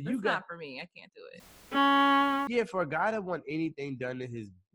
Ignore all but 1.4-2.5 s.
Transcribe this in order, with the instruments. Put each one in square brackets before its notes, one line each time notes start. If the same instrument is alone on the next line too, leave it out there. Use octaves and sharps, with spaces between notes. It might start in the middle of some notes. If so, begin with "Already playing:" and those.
[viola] C#4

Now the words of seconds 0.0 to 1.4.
You got not for me. I can't do it.